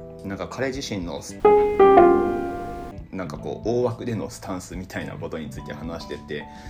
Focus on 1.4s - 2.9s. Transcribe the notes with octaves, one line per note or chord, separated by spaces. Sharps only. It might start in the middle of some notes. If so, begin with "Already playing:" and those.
G#4
G4
F4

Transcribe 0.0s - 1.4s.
なんか彼自身の